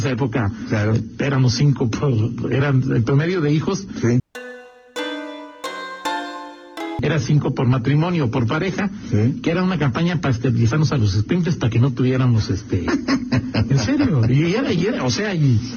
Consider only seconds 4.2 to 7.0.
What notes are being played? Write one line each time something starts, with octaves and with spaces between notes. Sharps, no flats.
B3
D4 D#4 B4
F#3 C5
D4 F4 C5 A5
E4 G#4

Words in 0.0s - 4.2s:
esa época Claro. eh, éramos cinco por eran el promedio de hijos Sí.